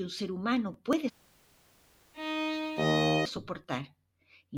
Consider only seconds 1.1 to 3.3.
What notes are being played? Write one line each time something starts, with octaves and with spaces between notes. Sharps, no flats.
D#4
D#2 D#5